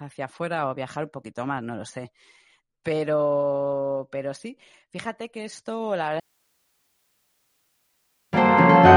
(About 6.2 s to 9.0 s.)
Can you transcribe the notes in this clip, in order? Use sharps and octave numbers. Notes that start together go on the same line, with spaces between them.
G3 A#3 F#4 A4 C5
F3 C#4
A4
F#2 F#4 D#5 F#5 G6 C#7